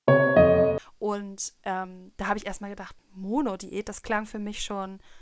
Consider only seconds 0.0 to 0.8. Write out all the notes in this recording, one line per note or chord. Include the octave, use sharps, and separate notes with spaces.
C3 C#5
F2 D#5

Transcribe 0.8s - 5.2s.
Und ähm, da habe ich erstmal gedacht, Monodiät, das klang für mich schon